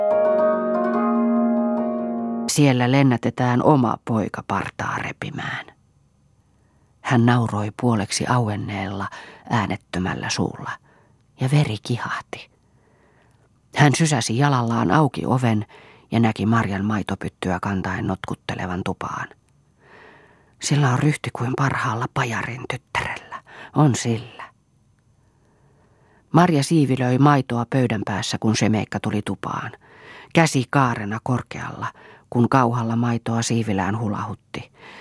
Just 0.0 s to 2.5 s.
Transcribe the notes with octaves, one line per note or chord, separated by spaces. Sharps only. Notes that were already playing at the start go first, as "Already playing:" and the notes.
Already playing: G#3 D#5 F5 G#5
A#2 A#4 C#5
F#4 A#4
F#3
D#4 F#4
F#3
A#2 F4
F#4
A#3 F4 G#4
A#3
B2
A#3
A#2 F#4 A#4
F3
A#2